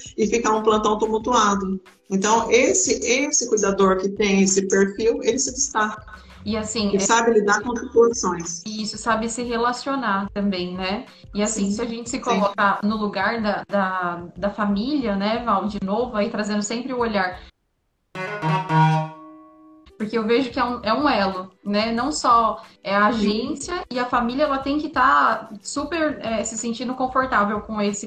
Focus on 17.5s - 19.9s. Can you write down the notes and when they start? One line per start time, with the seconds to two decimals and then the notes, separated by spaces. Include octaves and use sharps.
18.15 F#3
18.27 G#3
18.42 D#3
18.48 F#3
18.69 D#3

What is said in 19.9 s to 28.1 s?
porque eu vejo que é um, é um elo, né? Não só é a agência Sim. e a família, ela tem que estar tá super é, se sentindo confortável com esse